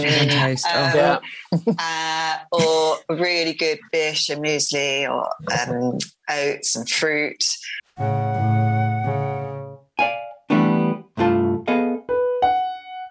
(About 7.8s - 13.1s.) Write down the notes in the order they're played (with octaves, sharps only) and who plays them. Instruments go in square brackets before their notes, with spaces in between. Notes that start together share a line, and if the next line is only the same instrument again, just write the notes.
[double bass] A2 C#3 [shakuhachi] F#5
[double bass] A2 C#3
C#3
[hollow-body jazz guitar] D5 F5 G#5
E3 G3 A3 B3 D4
C2 G2 A3 F4 A5
B3 G#4 A4 D#5 F5
[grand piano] B4
F#5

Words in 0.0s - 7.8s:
mushroom and toast. Oh. Um, uh, or really good Bircher muesli or um, oats and fruit